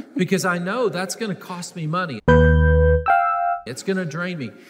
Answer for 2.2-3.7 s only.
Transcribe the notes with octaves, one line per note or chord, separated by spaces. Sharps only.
D#2 B4 G6
F5 G5 E6